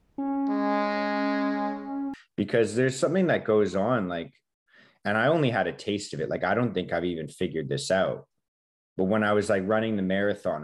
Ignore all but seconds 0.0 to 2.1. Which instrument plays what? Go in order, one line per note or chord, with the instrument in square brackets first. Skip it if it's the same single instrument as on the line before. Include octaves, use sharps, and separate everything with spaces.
[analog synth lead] C#4
[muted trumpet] G#3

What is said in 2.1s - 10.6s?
because there's something that goes on, like, and I only had a taste of it. Like, I don't think I've even figured this out. But when I was like running the marathon